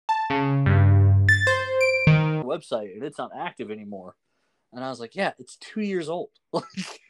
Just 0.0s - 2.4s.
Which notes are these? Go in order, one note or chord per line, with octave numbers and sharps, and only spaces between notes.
A5
C#3
G2
A6
C5
D7
D#3